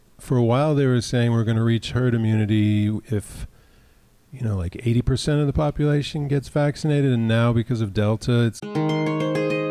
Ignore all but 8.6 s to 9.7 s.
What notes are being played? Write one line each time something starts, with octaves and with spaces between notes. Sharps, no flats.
G#3
D#3
C6
C#5
C5
G#4
D#5